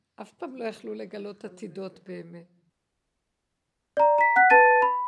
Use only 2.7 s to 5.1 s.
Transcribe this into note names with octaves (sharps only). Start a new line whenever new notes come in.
D5 A#5
A#5 B6
F#5 F#6 B6
B4 A5 A6 D#7
B5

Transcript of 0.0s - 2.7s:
אף פעם לא יכלו לגלות עתידות באמת.